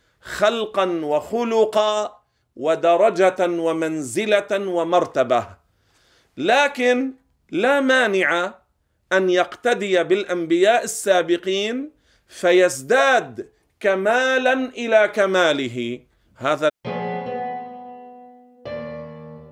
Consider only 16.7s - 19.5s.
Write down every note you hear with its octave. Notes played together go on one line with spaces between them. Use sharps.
F3 G3 B3 G#4 B4 C#5
B3
D#2 D5